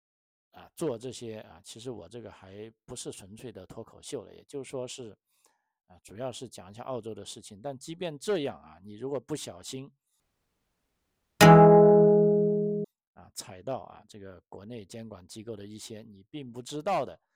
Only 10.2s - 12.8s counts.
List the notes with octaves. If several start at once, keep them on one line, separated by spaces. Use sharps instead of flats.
E3 G#3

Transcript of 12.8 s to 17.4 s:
啊，踩到啊，这个国内监管机构的一些你并不知道的